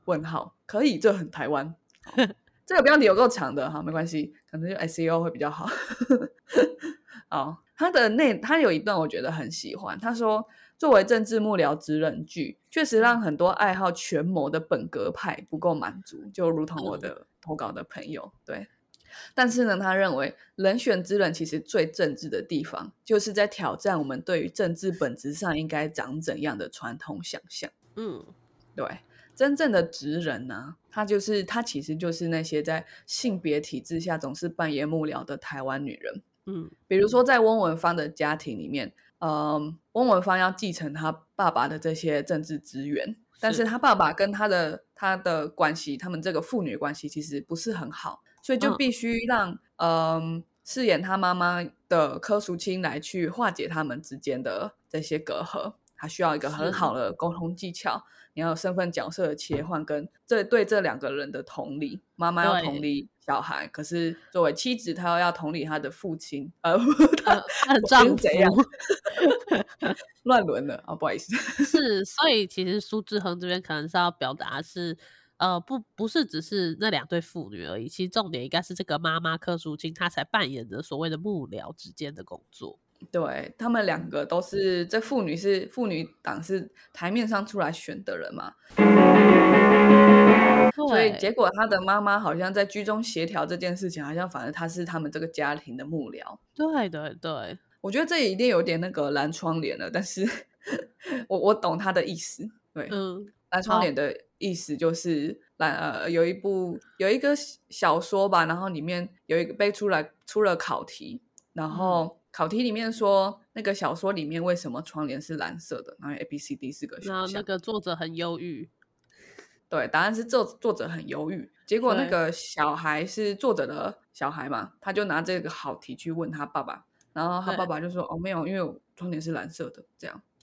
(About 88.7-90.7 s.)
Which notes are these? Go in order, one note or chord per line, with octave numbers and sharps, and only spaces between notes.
F#2 G#3
D3 F#3
C#3 G#3
F#3
C#3
F#3
C#3 G#3
C#3 G#3
C#3 G#3
C#3 G#3
C#3 A3
D2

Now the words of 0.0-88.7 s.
问号可以，这很台湾。这个标题有够长的哈，没关系，可能就 SEO 会比较好。哦，他的内他有一段我觉得很喜欢，他说作为政治幕僚职人剧，确实让很多爱好权谋的本格派不够满足，就如同我的投稿的朋友对。但是呢，他认为人选之人其实最政治的地方，就是在挑战我们对于政治本质上应该长怎样的传统想象。嗯，对，真正的职人呢，他就是他其实就是那些在性别体制下总是扮演幕僚的台湾女人。嗯，比如说在翁文芳的家庭里面，嗯，翁文芳要继承他爸爸的这些政治资源，但是他爸爸跟他的他的关系，他们这个父女关系其实不是很好。所以就必须让嗯饰演他妈妈的柯淑清来去化解他们之间的这些隔阂，他需要一个很好的沟通技巧，你要有身份角色的切换，跟这对这两个人的同理，妈妈要同理小孩，可是作为妻子，她又要同理她的父亲，呃，她的丈夫，乱伦了啊，不好意思， 是，所以其实苏志恒这边可能是要表达是。呃，不，不是只是那两对父女而已。其实重点应该是这个妈妈柯淑清，她才扮演着所谓的幕僚之间的工作。对他们两个都是这妇女是妇女党是台面上出来选的人嘛，